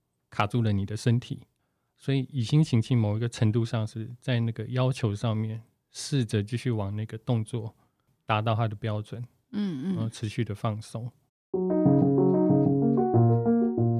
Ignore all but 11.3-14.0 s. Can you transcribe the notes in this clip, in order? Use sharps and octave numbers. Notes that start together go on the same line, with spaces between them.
F#3
D#4
C#3
C#3
F#3
D#4
C#3
C#3
A#3
F#4
A#2
A#4
A#3
F#4
A#2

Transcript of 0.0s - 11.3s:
卡住了你的身体，所以以心行气某一个程度上是在那个要求上面试着继续往那个动作达到他的标准，嗯嗯，然后持续的放松。